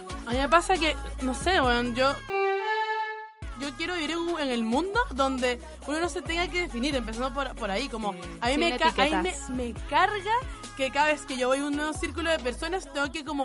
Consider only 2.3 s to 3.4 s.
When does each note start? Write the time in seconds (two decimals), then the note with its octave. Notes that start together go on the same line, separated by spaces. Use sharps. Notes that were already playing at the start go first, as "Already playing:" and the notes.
Already playing: G4
2.62 A4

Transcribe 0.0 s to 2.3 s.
a mí me pasa que, no sé, weón, yo,